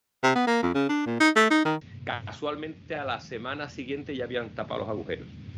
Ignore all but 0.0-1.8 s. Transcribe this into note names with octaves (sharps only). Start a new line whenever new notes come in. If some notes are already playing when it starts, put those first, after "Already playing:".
C3
B3
A#3
F2
C#3
D4
A#2
D#4
A3
D#4
D#3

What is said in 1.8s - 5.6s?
Casualmente a la semana siguiente ya habían tapado los agujeros.